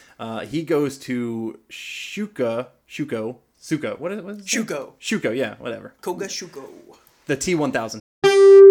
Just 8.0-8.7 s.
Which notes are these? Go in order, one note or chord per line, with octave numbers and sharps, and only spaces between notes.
G4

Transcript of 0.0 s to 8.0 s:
Uh, he goes to Shuka, Shuko, Suka. What is, what is? Shuko. Shuko, yeah, whatever. Koga Shuko, The T one thousand.